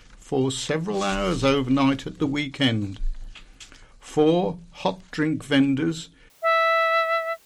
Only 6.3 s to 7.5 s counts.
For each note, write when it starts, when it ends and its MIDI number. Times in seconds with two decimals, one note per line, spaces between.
6.42 7.33 76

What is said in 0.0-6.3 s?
for several hours overnight at the weekend. Four hot drink vendors